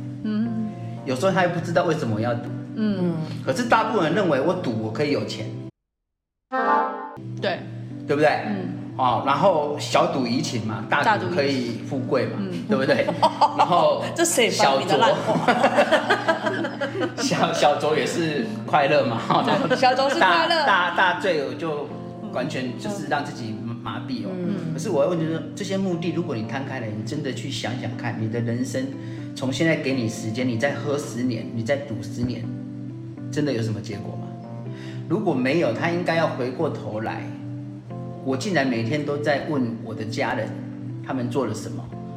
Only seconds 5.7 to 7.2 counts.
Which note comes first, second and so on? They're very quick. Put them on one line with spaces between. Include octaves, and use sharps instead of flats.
C4 A#3 G#3 D4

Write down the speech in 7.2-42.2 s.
对，对不对？嗯。哦，然后小赌怡情嘛，大赌可以富贵嘛，对不对？然后这谁小酌，小小周也是快乐嘛，小周是快乐，大大醉我就。完全就是让自己麻痹哦。嗯。可是我要问你说，这些目的，如果你摊开来，你真的去想想看，你的人生从现在给你时间，你再喝十年，你再赌十年，真的有什么结果吗？如果没有，他应该要回过头来。我竟然每天都在问我的家人，他们做了什么？